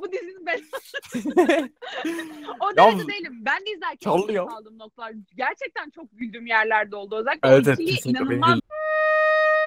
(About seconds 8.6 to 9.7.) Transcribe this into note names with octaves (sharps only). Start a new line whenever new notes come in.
D#5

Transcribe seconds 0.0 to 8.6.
bu dizinin belası. o derece değilim. Ben de izlerken Çalıyor. keyif aldığım noktalar. Gerçekten çok güldüğüm yerlerde oldu. Özellikle Evet, evet, inanılmaz